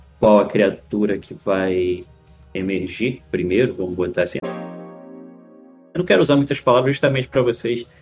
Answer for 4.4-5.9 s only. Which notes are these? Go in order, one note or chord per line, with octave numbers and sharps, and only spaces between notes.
F3 A#3 C4 D#4 G4 C#5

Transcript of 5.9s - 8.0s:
Eu não quero usar muitas palavras justamente para vocês